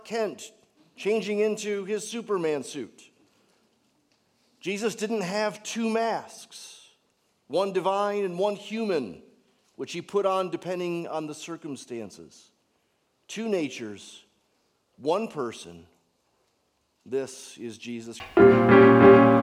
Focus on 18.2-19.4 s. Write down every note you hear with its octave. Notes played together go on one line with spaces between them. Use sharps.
A#2 G3 C4 F4
A#2 G3 C#4 G4
A#2 G3 C#4 G4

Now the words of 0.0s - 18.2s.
Kent changing into his Superman suit. Jesus didn't have two masks, one divine and one human, which he put on depending on the circumstances. Two natures, one person, this is Jesus